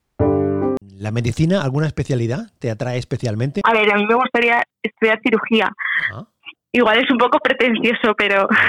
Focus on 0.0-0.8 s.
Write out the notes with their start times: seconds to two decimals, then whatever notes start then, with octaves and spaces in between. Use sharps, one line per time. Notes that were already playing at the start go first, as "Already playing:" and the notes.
0.19 G2 D3 G3 D4 G4
0.62 C4 G4